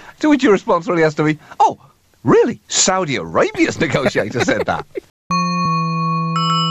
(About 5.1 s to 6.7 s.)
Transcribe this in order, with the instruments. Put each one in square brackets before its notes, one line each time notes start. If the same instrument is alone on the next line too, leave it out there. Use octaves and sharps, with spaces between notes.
[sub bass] F3 [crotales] C#6
[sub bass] E3
[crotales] E6
E6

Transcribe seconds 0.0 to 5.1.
To which your response really has to be, oh, really? Saudi Arabia's negotiator said that?